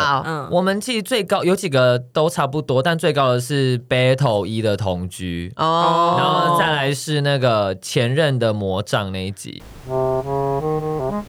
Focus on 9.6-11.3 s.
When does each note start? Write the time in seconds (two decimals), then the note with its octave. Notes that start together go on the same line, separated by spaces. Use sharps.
9.83 C3
10.22 C#3
10.61 D#3
10.80 D#3
11.00 C3
11.11 G#3